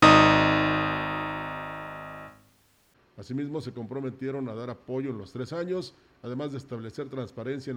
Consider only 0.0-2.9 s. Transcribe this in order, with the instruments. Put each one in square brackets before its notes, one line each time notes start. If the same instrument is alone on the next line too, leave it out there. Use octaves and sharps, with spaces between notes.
[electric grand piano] G#1 D#4 D#6